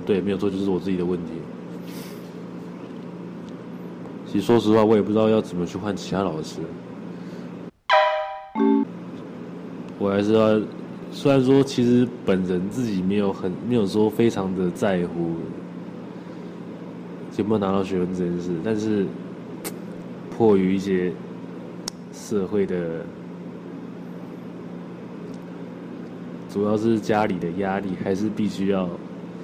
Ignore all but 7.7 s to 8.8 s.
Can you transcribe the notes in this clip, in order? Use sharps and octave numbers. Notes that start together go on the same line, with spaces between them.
D#5 G5 B5
A3 C#4 G4